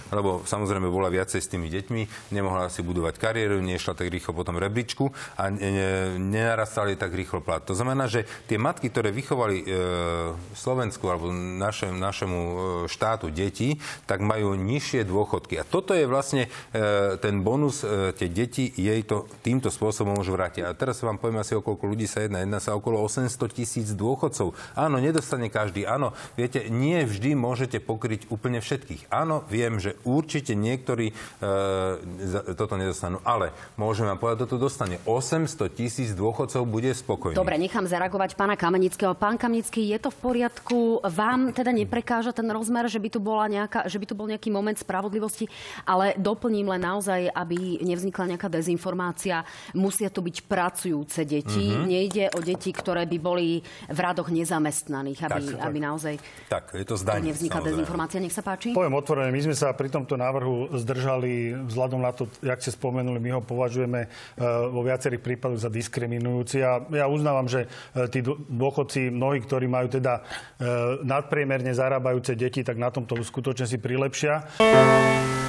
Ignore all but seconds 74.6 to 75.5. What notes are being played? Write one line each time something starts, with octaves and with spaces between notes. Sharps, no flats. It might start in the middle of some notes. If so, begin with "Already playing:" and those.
Already playing: A3
C3